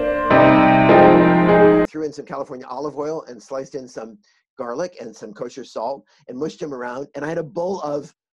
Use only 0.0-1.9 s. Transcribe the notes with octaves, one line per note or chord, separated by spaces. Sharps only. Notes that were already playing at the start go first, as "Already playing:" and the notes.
Already playing: A#3 D4 C5
C3 G3 C4 D#4
F3 G#3 C4 D#4 A#4
G#3 D#4 G#4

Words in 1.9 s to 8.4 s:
threw in some California olive oil and sliced in some garlic and some kosher salt and mushed them around. And I had a bowl of